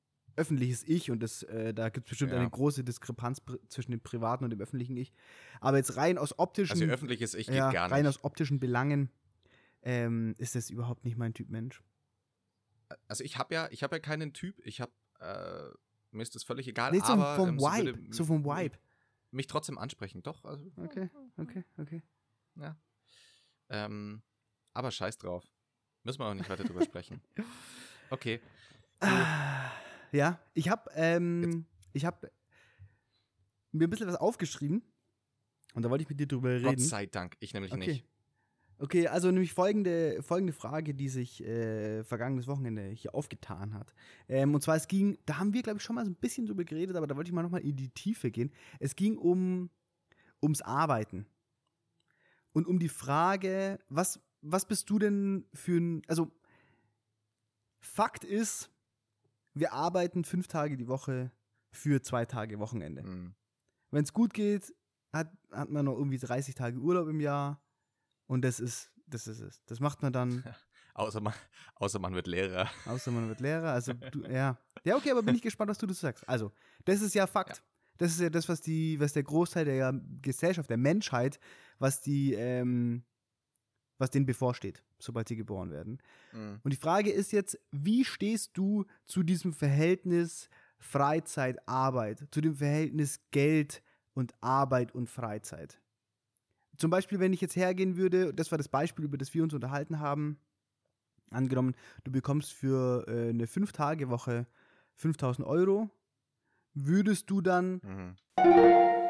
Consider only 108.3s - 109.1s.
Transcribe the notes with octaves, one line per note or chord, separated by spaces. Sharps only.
F#5
F4
G5
A#4
F5